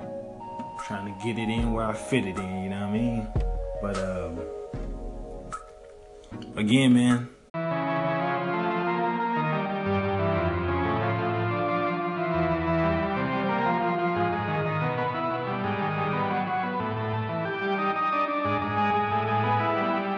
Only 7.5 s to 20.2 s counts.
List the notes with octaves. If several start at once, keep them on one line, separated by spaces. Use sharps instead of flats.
E3
C#3
E3
C#3
F3
F3
A3
F3
A#3
A#3
A#3
D#3
G3
G3
G2
G2
E3
F2
F2
C#3
A2
F3
A2
F3
D4
F3
F3
F3
E3
E2
E2
E3
G3
G3
C3
G3
A#3
F3
F3
F3
G#2
G#2
D#3
D#3
B2
B3
E4
B2
G3
G#2
D#3
G3
B3
F#3
F#3
B3
A2
A2
A3
E3
G4
G3
D#4
D#4
D4
D4
G#2
G#2
G#3
G#3
A2
G#3
B3
E4
G3
G3